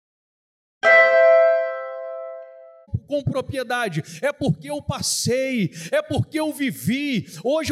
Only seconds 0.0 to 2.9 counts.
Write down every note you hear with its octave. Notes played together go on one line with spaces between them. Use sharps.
C5 E5 G5